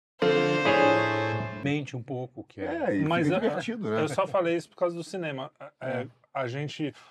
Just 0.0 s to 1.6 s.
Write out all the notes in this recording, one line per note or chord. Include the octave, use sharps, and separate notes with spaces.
D3 F3 C4 F4 A4 C5
A2 D4 E4 G#4 C#5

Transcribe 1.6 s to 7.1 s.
mente um pouco, que é. É, Mas eu- divertido, né? Eu só falei isso por causa do cinema. É, A gente,